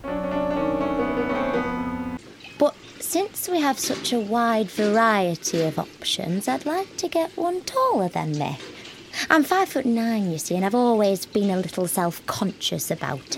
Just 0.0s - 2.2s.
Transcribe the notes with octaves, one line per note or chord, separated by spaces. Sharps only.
C#4
F#3 D4
C#4
C3 D4
D4
D#3 C#4
A3 C#4
B3
C3
B3
A3 C#4
C4
F3 B3
F2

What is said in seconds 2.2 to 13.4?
But since we have such a wide variety of options, I'd like to get one taller than me. I'm five foot nine, you see, and I've always been a little self conscious about